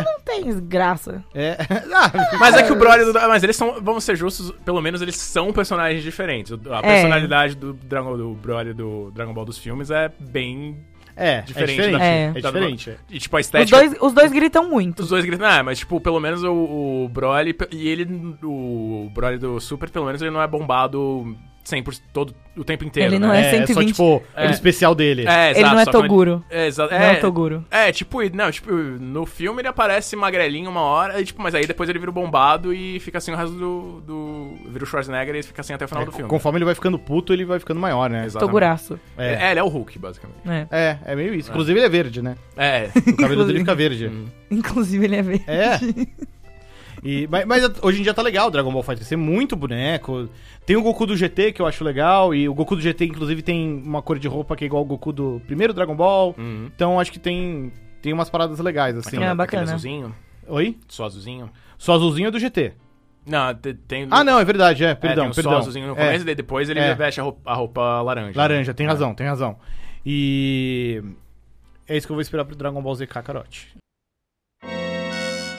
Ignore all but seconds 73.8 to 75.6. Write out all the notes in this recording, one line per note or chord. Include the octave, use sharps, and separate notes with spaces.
F2 A3 B3 C5 E5 A#5 C#6
F#5